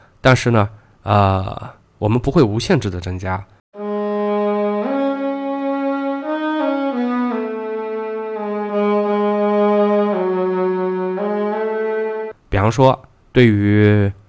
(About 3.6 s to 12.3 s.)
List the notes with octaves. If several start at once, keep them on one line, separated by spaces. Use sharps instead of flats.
G#3
C#4
C#4
D#4
C#4
B3
A3
G#3
G#3
G#3
F#3
G#3
A3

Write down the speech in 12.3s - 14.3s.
比方说，对于